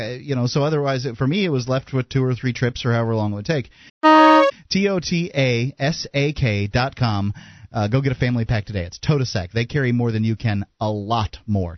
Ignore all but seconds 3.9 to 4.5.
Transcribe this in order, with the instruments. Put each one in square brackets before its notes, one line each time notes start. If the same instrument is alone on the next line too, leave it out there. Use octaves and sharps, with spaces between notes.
[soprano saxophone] D#4 [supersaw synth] C#5